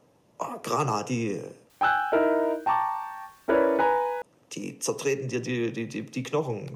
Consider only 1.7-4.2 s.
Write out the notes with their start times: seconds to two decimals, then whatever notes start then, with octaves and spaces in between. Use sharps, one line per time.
1.81 G5 G#5 E6 F#6 G6
2.12 D#4 E4 A#4 E5
2.66 G5 A5 A#5 C#6 D6
3.48 C#4 E4 A#4 B4 C#5 D5
3.79 B4 G#5 A#5